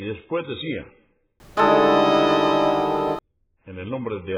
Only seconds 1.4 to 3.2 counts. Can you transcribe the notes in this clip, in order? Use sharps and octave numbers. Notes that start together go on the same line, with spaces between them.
D3 D#3 G3 G#3 E4 A4 D#5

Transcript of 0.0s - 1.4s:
después decía,